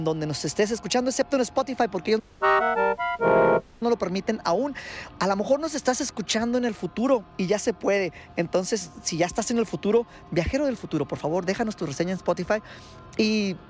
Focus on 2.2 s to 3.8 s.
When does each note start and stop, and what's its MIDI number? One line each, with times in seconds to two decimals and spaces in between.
2.43 2.58 67
2.43 2.58 75
2.43 2.58 82
2.43 2.58 85
2.43 2.58 88
2.43 2.58 90
2.60 2.74 58
2.60 2.74 76
2.60 2.74 78
2.76 2.92 55
2.76 2.92 70
2.76 2.92 81
2.99 3.14 77
2.99 3.14 83
3.21 3.57 48
3.21 3.57 52
3.21 3.57 53
3.21 3.57 56
3.21 3.57 57
3.21 3.57 70